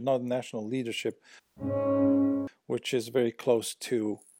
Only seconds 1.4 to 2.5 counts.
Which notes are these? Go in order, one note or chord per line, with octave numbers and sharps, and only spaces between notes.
G#2 C#4